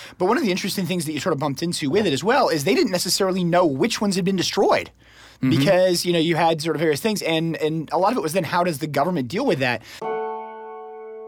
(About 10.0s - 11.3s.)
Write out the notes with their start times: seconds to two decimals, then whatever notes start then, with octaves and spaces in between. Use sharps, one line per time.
10.01 A3 F#5